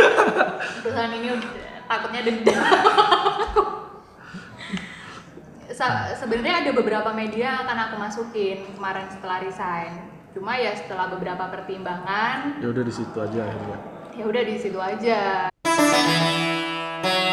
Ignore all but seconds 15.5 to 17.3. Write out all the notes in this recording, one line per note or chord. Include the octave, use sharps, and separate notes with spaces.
E4
D4
B3
E3
E3
F#3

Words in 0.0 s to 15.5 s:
Perusahaan ini takutnya dendam. Sa- Sebenarnya ada beberapa media yang akan aku masukin kemarin setelah resign. Cuma ya setelah beberapa pertimbangan, Ya udah di situ aja akhirnya. ya udah di situ aja